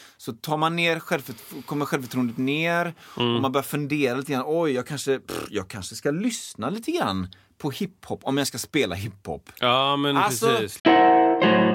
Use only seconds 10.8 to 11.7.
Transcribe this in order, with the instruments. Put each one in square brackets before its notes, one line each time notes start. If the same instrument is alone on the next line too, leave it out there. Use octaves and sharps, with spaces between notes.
[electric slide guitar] E4 A#4 C5 F#5
A2 F#3 C5